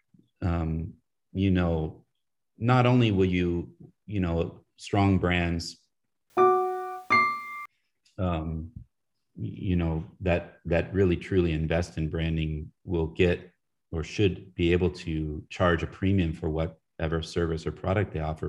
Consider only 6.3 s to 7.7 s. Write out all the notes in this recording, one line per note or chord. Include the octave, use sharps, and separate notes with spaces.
F#4 D6
D6 C7